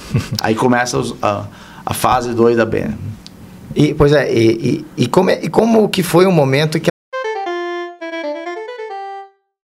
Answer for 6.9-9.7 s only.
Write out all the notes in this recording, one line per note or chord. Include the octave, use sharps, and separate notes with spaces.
C5
A4
G4
F4
E4
E4
D4
E4
F4
A4
B4
A4
G4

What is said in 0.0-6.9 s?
aí começa os, a, a fase 2 da BN. E, pois é, e, e, e, como, é, e como que foi o momento que